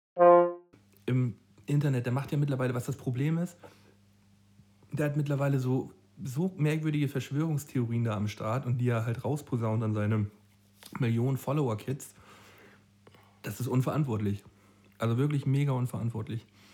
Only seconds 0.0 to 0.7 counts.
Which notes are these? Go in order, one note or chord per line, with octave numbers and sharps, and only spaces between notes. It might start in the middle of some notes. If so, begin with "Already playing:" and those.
F3